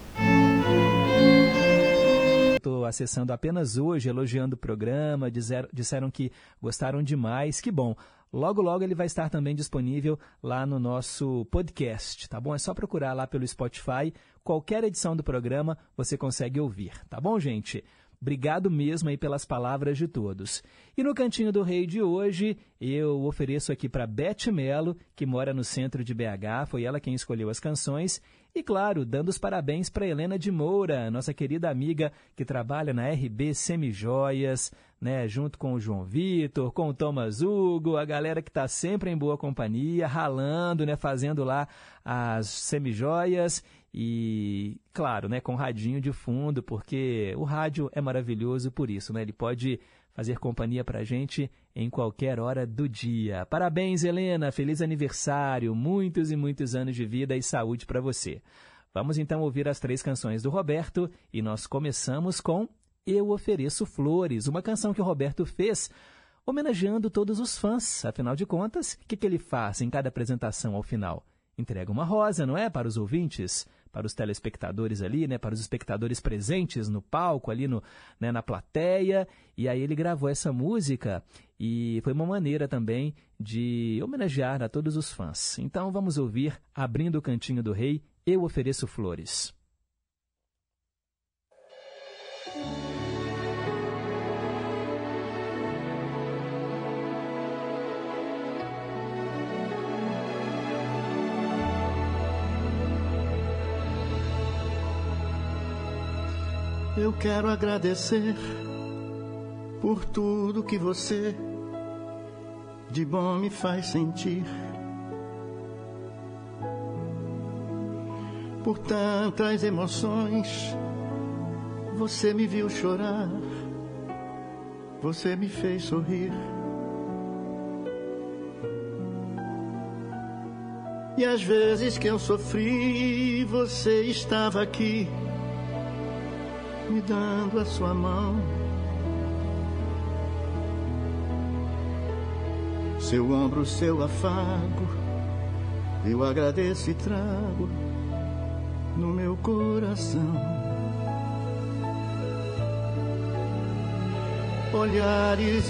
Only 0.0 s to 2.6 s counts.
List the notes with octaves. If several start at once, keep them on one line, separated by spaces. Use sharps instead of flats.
A2 F3 A3 C#4 A4
A2 F3 G#3 C#4 F4 B4
E3 A3 C#4 F#4 C5
D3 F3 A#3 D4 F4 C5
D#3 G3 C4 D#4